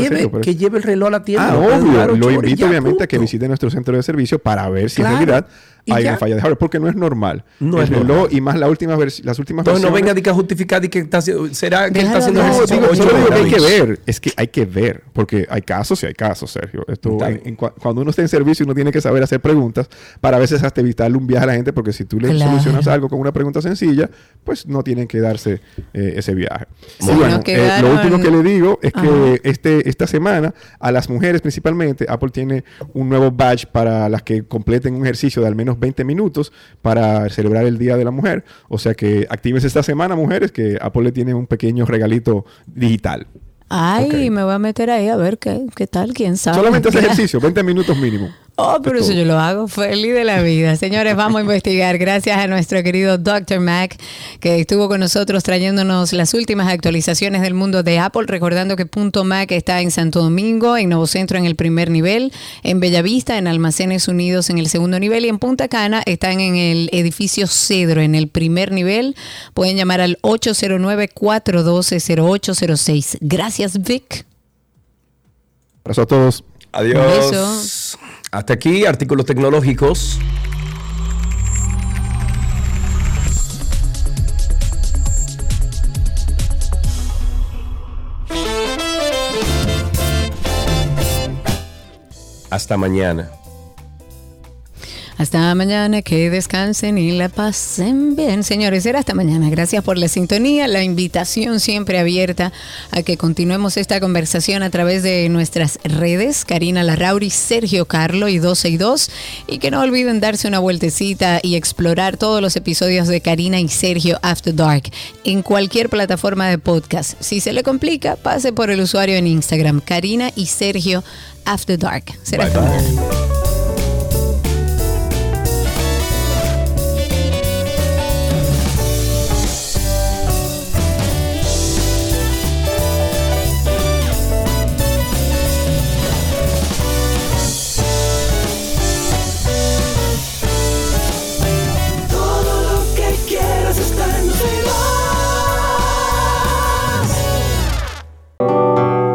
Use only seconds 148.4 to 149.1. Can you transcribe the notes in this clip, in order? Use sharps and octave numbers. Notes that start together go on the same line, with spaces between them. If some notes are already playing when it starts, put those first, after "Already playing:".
Already playing: B2 G3
D4
B2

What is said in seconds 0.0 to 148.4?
lleve, serio, pero- que lleve el reloj a la tienda. Ah, no obvio. Lo invito obviamente a que visite nuestro centro de servicio para ver si Claro. en realidad hay ya. una falla de hardware, porque no es normal. No el es reloj normal. y más la última las últimas Entonces no versiones- venga de que a justificar y que está haciendo, será que está haciendo no, digo, solo digo que hay que ver, es que hay que ver, porque hay casos y hay casos, Sergio. Esto, en- en cuando uno está en servicio, uno tiene que saber hacer preguntas para a veces hasta evitarle un viaje a la gente, porque si tú le Claro. solucionas algo con una pregunta sencilla, pues no tienen que darse eh, ese viaje. Sí, bueno, eh, lo último que le digo es que este, esta semana, a las mujeres principalmente, Apple tiene un nuevo badge para las que completen un ejercicio de al menos 20 minutos para celebrar el Día de la Mujer. O sea que actívense esta semana, mujeres, que Apple le tiene un pequeño regalito digital. Ay, me voy a meter ahí a ver qué, qué tal, quién sabe. Solamente ese ejercicio, 20 minutos mínimo. Oh, pero eso yo lo hago feliz de la vida. Señores, vamos a investigar. Gracias a nuestro querido Dr. Mac, que estuvo con nosotros trayéndonos las últimas actualizaciones del mundo de Apple. Recordando que Punto Mac está en Santo Domingo, en Nuevo Centro en el primer nivel, en Bellavista, en Almacenes Unidos en el segundo nivel y en Punta Cana están en el edificio Cedro en el primer nivel. Pueden llamar al 809-412-0806. Gracias, Vic. Abrazo a todos. Adiós. Hasta aquí, artículos tecnológicos. Hasta mañana. Hasta mañana, que descansen y la pasen bien. Señores, era hasta mañana. Gracias por la sintonía, la invitación siempre abierta a que continuemos esta conversación a través de nuestras redes, Karina Larrauri, Sergio Carlo y 12 y 2. Y que no olviden darse una vueltecita y explorar todos los episodios de Karina y Sergio After Dark en cualquier plataforma de podcast. Si se le complica, pase por el usuario en Instagram, Karina y Sergio After Dark. Será Bye, hasta bye. mañana.